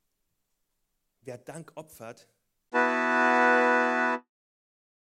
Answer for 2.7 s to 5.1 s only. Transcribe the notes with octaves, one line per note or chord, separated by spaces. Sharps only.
B3 E4 F#4 B4 A5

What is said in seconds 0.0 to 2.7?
Wer Dank opfert,